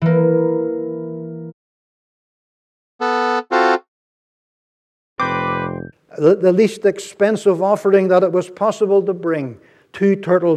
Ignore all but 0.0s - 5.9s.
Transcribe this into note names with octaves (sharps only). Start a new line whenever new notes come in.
E3 A#3
B3 A4
C4 F4 F#4 A4
F1 C4 B4 D6 G6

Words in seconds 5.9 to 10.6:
the least expensive offering that it was possible to bring two turtle